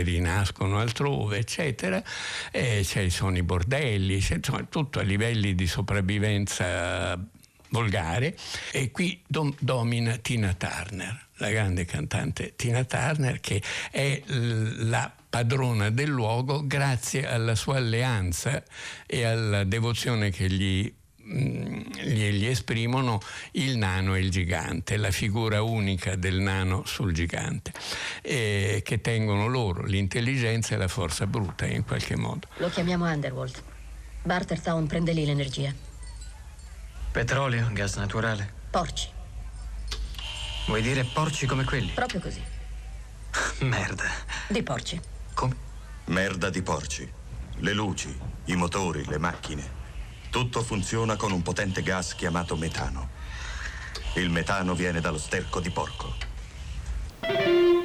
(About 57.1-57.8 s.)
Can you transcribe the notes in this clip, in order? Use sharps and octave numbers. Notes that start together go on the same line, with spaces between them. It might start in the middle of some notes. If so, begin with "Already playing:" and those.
E5
G4
E5
D5
F4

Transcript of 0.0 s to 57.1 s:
rinascono altrove, eccetera, e ci sono i bordelli, c'è insomma, tutto a livelli di sopravvivenza volgare e qui dom- domina Tina Turner, la grande cantante Tina Turner che è l- la padrona del luogo grazie alla sua alleanza e alla devozione che gli mm, gli, esprimono il nano e il gigante, la figura unica del nano sul gigante, eh, che tengono loro l'intelligenza e la forza bruta in qualche modo. Lo chiamiamo Underworld. Bartertown prende lì l'energia. Petrolio, gas naturale. Porci. Vuoi dire porci come quelli? Proprio così. Merda. Di porci. Merda di porci. Le luci, i motori, le macchine. Tutto funziona con un potente gas chiamato metano. Il metano viene dallo sterco di porco.